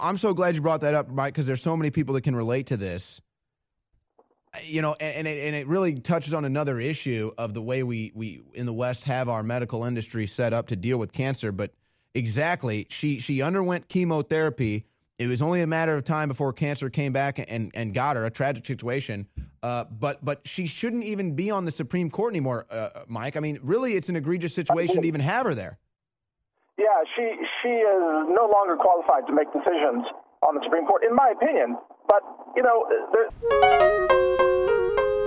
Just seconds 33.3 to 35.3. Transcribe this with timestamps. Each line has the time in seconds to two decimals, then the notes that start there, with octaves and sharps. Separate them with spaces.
33.43 A#4
33.51 G#4 C#5
33.62 F#5
33.72 F5
33.80 F#4 D#5
33.89 G#4
33.98 F#4
34.09 F#4 C5
34.39 F#4 C5
34.67 G#4 A#4
34.79 F#4
34.89 G#4
34.97 C5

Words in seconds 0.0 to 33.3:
I'm so glad you brought that up, Mike, because there's so many people that can relate to this you know, and, it, and it really touches on another issue of the way we, we in the West have our medical industry set up to deal with cancer. But exactly, she she underwent chemotherapy. It was only a matter of time before cancer came back and, and got her a tragic situation. Uh, but but she shouldn't even be on the Supreme Court anymore, uh, Mike. I mean, really, it's an egregious situation to even have her there. Yeah, she she is no longer qualified to make decisions on the Supreme Court, in my opinion. But, you know, there,